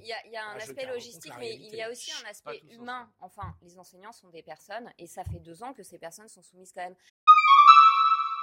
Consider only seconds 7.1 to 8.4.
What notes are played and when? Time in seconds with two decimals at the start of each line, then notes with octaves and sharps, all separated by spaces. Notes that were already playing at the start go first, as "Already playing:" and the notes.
7.27 D#6
7.37 D7
7.47 C#6
7.57 D6
7.67 E6